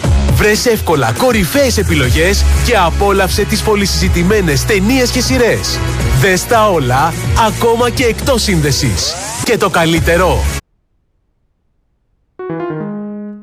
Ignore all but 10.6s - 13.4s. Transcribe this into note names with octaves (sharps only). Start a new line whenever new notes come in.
F#4
E3
F4
D#3
G#3